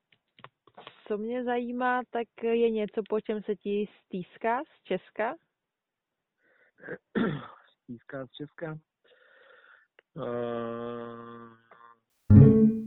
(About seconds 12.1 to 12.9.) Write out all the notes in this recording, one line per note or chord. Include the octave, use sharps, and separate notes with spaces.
G#2
C#3
A3